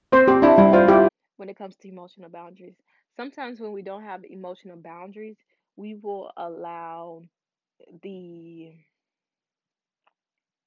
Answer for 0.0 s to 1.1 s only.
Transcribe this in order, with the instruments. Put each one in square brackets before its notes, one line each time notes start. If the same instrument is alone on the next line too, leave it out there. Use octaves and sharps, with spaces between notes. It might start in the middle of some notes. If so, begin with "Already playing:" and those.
[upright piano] C4 [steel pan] C5
[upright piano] C4 [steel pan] G4
[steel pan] D4 [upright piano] E4
[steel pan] G3 [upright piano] E4
[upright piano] F4 [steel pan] C5
[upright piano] E4 [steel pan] G4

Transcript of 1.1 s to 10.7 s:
when it comes to emotional boundaries. Sometimes when we don't have emotional boundaries, we will allow the